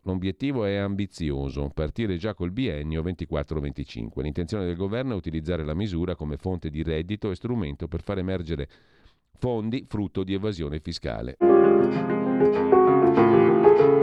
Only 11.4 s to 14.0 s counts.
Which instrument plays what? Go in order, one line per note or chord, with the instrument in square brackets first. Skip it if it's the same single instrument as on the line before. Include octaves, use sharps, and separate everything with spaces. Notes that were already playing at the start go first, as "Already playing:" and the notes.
Already playing: [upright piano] F#2 G3 G#3 [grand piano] F4
[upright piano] C#4 [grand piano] G4
[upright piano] G#3
C3
F3
G#3
C4
[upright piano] G#3 [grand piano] G#4
[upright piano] F2
[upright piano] F2 [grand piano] F#4
[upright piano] C#3
[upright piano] A3 [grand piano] F4
[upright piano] A2 [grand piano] F4
[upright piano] E3 [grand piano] G4
[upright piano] A2
[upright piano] A3 [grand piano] G#4
[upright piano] C#3 [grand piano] A4